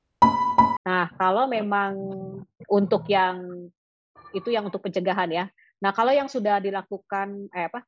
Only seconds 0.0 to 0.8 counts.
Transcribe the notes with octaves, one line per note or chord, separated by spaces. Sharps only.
B5
B5